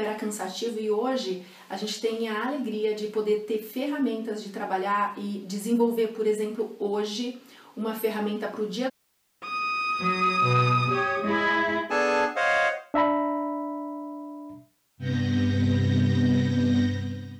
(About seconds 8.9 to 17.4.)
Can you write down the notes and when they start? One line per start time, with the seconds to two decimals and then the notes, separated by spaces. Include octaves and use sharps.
9.44 D#6
10.00 F#3
10.41 B2
10.90 G4 C#5
11.22 G#3 E4
11.90 B3 D4 G#4 A4 G#5 A5
12.36 C5 C#5 D#5 F5 F#5
12.94 D4 E5 A#5 B5
14.98 G2 C3 B3 G6 A#6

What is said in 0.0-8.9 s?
era cansativo e hoje a gente tem a alegria de poder ter ferramentas de trabalhar e desenvolver, por exemplo, hoje uma ferramenta para o Dia